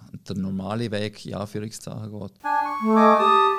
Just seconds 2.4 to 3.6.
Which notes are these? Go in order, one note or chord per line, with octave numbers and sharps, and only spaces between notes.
D4 G#5
C#6
A3
D#5 G#5 D6
G4 A5 D#6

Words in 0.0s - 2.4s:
der normale Weg in Anführungszeichen geht,